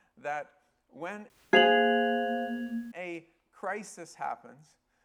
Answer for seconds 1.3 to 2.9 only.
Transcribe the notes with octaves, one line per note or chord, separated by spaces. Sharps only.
A#3 G#4 C5 F5 F#6 G#6 F7 F#7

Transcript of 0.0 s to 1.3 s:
that when